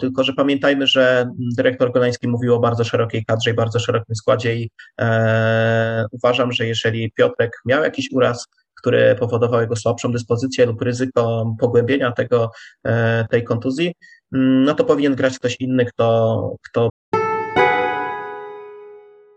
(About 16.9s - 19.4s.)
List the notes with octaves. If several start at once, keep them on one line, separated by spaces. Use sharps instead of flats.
A4
G#4 B4 F#5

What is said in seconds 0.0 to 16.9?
tylko że pamiętajmy, że dyrektor Golański mówił o bardzo szerokiej kadrze i bardzo szerokim składzie i e, uważam, że jeżeli Piotrek miał jakiś uraz, który powodował jego słabszą dyspozycję lub ryzyko pogłębienia tego, e, tej kontuzji, mm, no to powinien grać ktoś inny, kto, kto